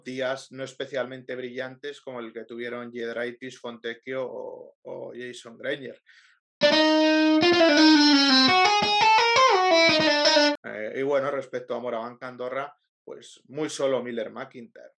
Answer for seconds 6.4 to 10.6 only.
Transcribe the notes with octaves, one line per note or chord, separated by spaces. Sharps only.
D4
D#4
F4
F4
E4
D4
D#4
D4
C#4
C4
F#4
G#4
G#4
A4
A#4
C5
F#4
E4
D#4
D#4
D4
D#4
D4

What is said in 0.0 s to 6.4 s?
días no especialmente brillantes como el que tuvieron Jedraitis, Fontecchio o, Jason Granger.